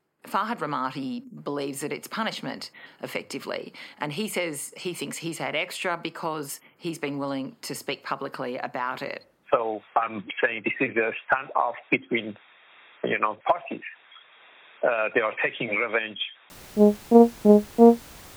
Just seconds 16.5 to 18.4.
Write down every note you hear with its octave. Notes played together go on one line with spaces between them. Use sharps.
G#3
A#3
G#3
A#3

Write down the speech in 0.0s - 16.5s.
Farhad Rahmati believes that it's punishment, effectively. And he says he thinks he's had extra because he's been willing to speak publicly about it. So I'm saying this is a standoff between, you know, parties. Uh, they are taking revenge